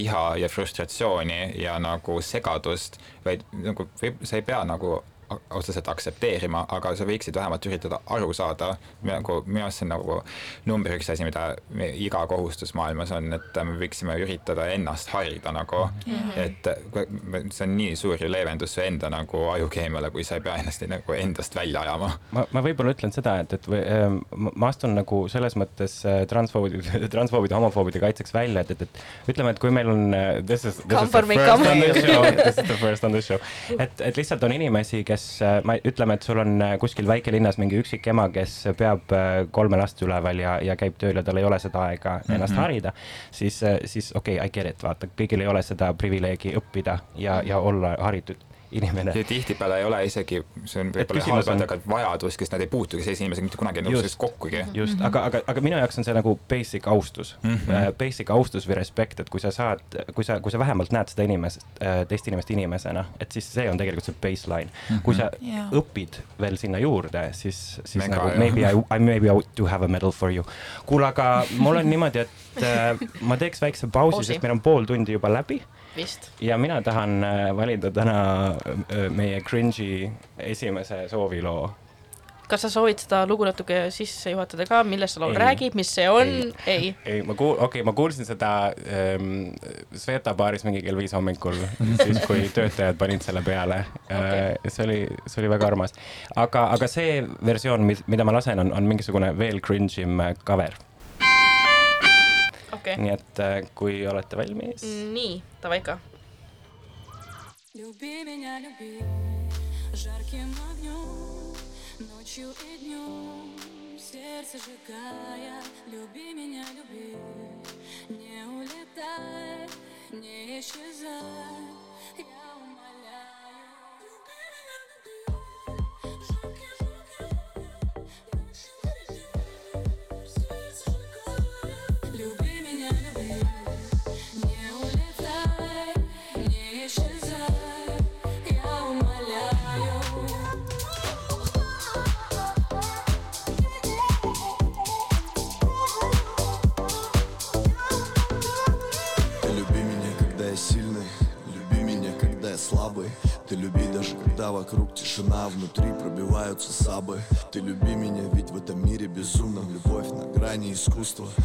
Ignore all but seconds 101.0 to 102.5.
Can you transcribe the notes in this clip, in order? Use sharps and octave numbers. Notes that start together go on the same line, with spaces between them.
G5 C6
D5
G5